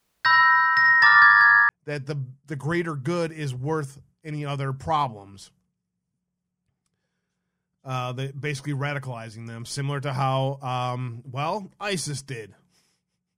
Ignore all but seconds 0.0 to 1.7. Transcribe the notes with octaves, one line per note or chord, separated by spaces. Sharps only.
B5 E6 G6 A#6
A#6
A#5 D6 F6 A6
G#6
G#6